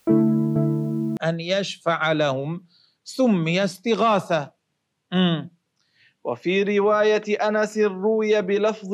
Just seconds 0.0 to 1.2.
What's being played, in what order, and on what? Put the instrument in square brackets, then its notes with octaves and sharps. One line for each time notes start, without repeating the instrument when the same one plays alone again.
[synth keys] D3 A3 E4
D3 A3 E4